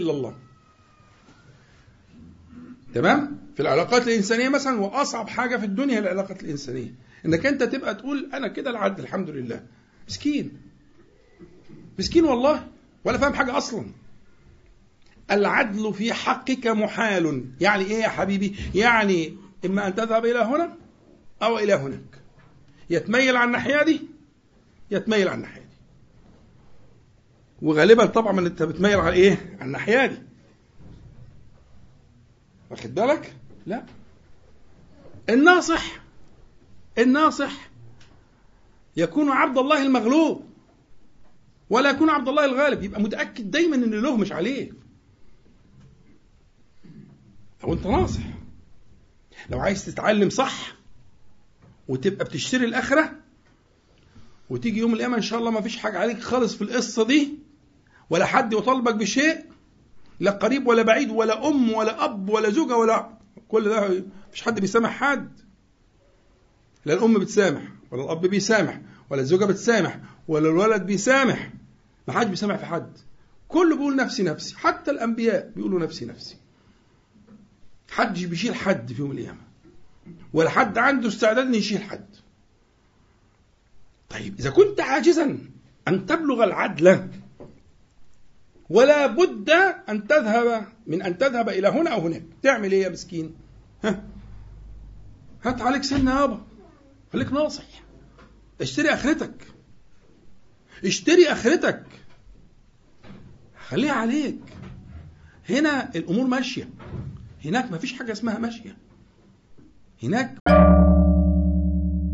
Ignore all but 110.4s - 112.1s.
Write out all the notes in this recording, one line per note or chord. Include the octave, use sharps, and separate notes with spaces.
D2 F3 F#3 D5 D#5 D6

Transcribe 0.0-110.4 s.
إلا الله. تمام؟ في العلاقات الإنسانية مثلا واصعب حاجة في الدنيا العلاقات الإنسانية. إنك أنت تبقى تقول أنا كده العدل الحمد لله. مسكين. مسكين والله ولا فاهم حاجة أصلا. العدل في حقك محال. يعني إيه يا حبيبي؟ يعني إما أن تذهب إلى هنا أو إلى هناك. يتميل على الناحية دي؟ يتميل على الناحية دي. وغالبا طبعا أنت بتميل على إيه؟ على الناحية دي. واخد بالك؟ لا. الناصح الناصح يكون عبد الله المغلوب ولا يكون عبد الله الغالب. يبقى متأكد دايما إن له مش عليه. لو أنت ناصح لو عايز تتعلم صح وتبقى بتشتري الآخرة وتيجي يوم القيامة إن شاء الله ما فيش حاجة عليك خالص في القصة دي ولا حد يطالبك بشيء لا قريب ولا بعيد ولا أم ولا أب ولا زوجة ولا كل ده مفيش حد بيسامح حد. لا الأم بتسامح ولا الأب بيسامح ولا الزوجة بتسامح ولا الولد بيسامح. ما حدش بيسامح في حد. كله بيقول نفسي نفسي حتى الأنبياء بيقولوا نفسي نفسي. حدش بيشيل حد في يوم القيامة. ولا حد عنده استعداد يشيل حد. طيب إذا كنت عاجزا أن تبلغ العدل ولا بد أن تذهب من أن تذهب إلى هنا أو هناك. تعمل إيه يا مسكين؟ ها؟ هات عليك سنة يابا. خليك ناصح. اشتري آخرتك. اشتري آخرتك. خليها عليك. هنا الأمور ماشية. هناك ما فيش حاجة اسمها ماشية. هناك